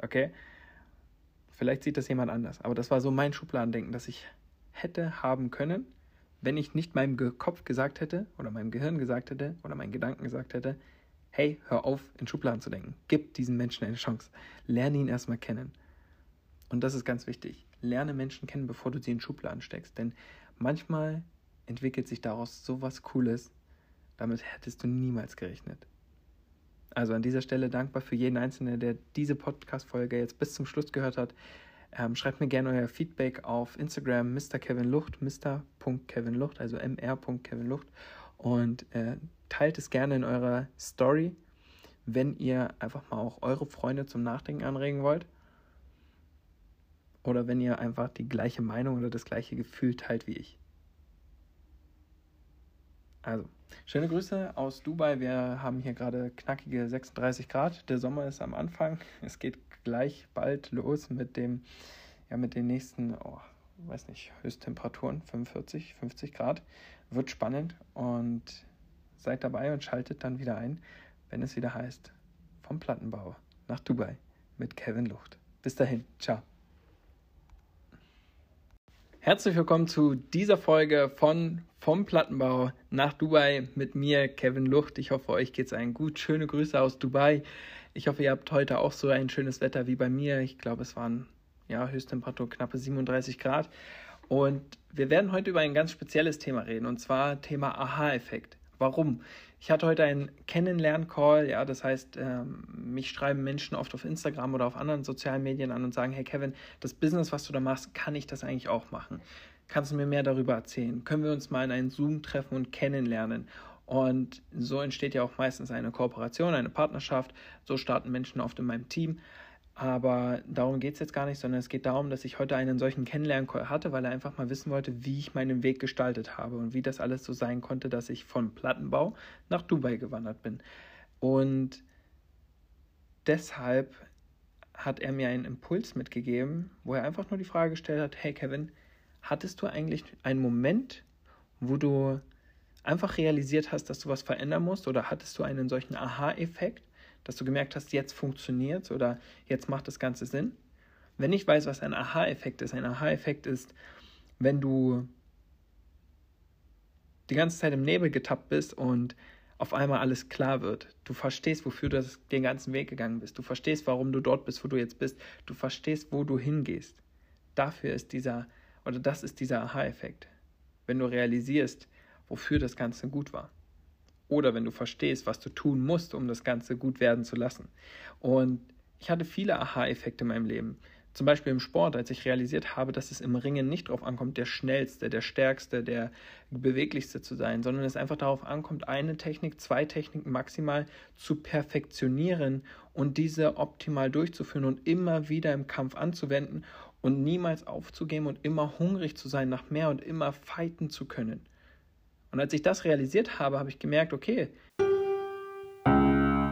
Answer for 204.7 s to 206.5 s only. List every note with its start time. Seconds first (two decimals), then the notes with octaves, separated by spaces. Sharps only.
204.79 G4
205.86 C#2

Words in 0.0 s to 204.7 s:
Okay? Vielleicht sieht das jemand anders, aber das war so mein Schubladendenken, das ich hätte haben können, wenn ich nicht meinem Kopf gesagt hätte oder meinem Gehirn gesagt hätte oder meinen Gedanken gesagt hätte, hey, hör auf, in Schubladen zu denken. Gib diesen Menschen eine Chance. Lerne ihn erstmal kennen. Und das ist ganz wichtig. Lerne Menschen kennen, bevor du sie in Schubladen steckst. Denn manchmal entwickelt sich daraus so was Cooles, damit hättest du niemals gerechnet. Also an dieser Stelle dankbar für jeden Einzelnen, der diese Podcast-Folge jetzt bis zum Schluss gehört hat. Ähm, schreibt mir gerne euer Feedback auf Instagram Mr. Kevin Lucht, Mr. Lucht, also mr.kevinlucht und äh, teilt es gerne in eurer Story, wenn ihr einfach mal auch eure Freunde zum Nachdenken anregen wollt oder wenn ihr einfach die gleiche Meinung oder das gleiche Gefühl teilt wie ich. Also, schöne Grüße aus Dubai. Wir haben hier gerade knackige 36 Grad. Der Sommer ist am Anfang. Es geht gleich bald los mit dem, ja, mit den nächsten, oh, weiß nicht, Höchsttemperaturen, 45, 50 Grad. Wird spannend und seid dabei und schaltet dann wieder ein, wenn es wieder heißt, vom Plattenbau nach Dubai mit Kevin Lucht. Bis dahin, ciao. Herzlich willkommen zu dieser Folge von Vom Plattenbau nach Dubai mit mir, Kevin Lucht. Ich hoffe, euch geht's allen gut. Schöne Grüße aus Dubai. Ich hoffe, ihr habt heute auch so ein schönes Wetter wie bei mir. Ich glaube, es waren ja Höchsttemperatur knappe 37 Grad. Und wir werden heute über ein ganz spezielles Thema reden, und zwar Thema Aha-Effekt. Warum? Ich hatte heute einen Kennenlern-Call, ja, das heißt, ähm, mich schreiben Menschen oft auf Instagram oder auf anderen sozialen Medien an und sagen, hey Kevin, das Business, was du da machst, kann ich das eigentlich auch machen? Kannst du mir mehr darüber erzählen? Können wir uns mal in einen Zoom treffen und kennenlernen? Und so entsteht ja auch meistens eine Kooperation, eine Partnerschaft. So starten Menschen oft in meinem Team. Aber darum geht es jetzt gar nicht, sondern es geht darum, dass ich heute einen solchen Kennenlerncall hatte, weil er einfach mal wissen wollte, wie ich meinen Weg gestaltet habe und wie das alles so sein konnte, dass ich von Plattenbau nach Dubai gewandert bin. Und deshalb hat er mir einen Impuls mitgegeben, wo er einfach nur die Frage gestellt hat, hey Kevin, hattest du eigentlich einen Moment, wo du einfach realisiert hast, dass du was verändern musst oder hattest du einen solchen Aha-Effekt, dass du gemerkt hast, jetzt funktioniert oder jetzt macht das Ganze Sinn. Wenn ich weiß, was ein Aha-Effekt ist, ein Aha-Effekt ist, wenn du die ganze Zeit im Nebel getappt bist und auf einmal alles klar wird. Du verstehst, wofür du den ganzen Weg gegangen bist. Du verstehst, warum du dort bist, wo du jetzt bist. Du verstehst, wo du hingehst. Dafür ist dieser, oder das ist dieser Aha-Effekt. Wenn du realisierst, wofür das Ganze gut war oder wenn du verstehst, was du tun musst, um das Ganze gut werden zu lassen. Und ich hatte viele Aha-Effekte in meinem Leben. Zum Beispiel im Sport, als ich realisiert habe, dass es im Ringen nicht darauf ankommt, der schnellste, der stärkste, der beweglichste zu sein, sondern es einfach darauf ankommt, eine Technik, zwei Techniken maximal zu perfektionieren und diese optimal durchzuführen und immer wieder im Kampf anzuwenden und niemals aufzugeben und immer hungrig zu sein nach mehr und immer fighten zu können. Und als ich das realisiert habe, habe ich gemerkt, okay,